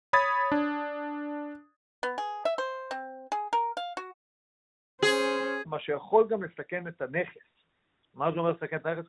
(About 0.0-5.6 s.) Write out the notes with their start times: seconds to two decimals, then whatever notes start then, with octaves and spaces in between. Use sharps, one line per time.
0.13 C#5 B5 D#6 G#6 A6
0.52 D4
2.03 B3
2.18 G#4
2.45 E5
2.58 C5
2.91 C4
3.32 G#4
3.53 A#4
3.77 F5
3.97 F#4
5.02 C#4 G#4 C5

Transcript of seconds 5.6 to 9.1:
מה שיכול גם לסכן את הנכס. מה זה אומר לסכן את הנכס?